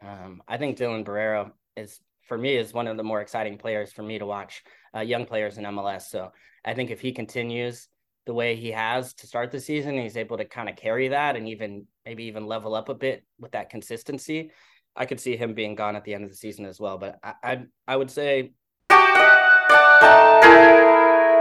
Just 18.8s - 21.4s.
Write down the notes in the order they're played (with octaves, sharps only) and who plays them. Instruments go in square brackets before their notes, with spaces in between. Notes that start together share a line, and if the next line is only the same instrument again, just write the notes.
[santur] F#4 G4 G5 A5
D#5 F#5
D5 F#5 A5
A3 D#4 G5 A5
A3 E4 G#4 A#4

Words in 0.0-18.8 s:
Um, I think Dylan Borrero is, for me, is one of the more exciting players for me to watch, uh, young players in MLS. So I think if he continues, the way he has to start the season. He's able to kind of carry that and even maybe even level up a bit with that consistency. I could see him being gone at the end of the season as well. But I I, I would say,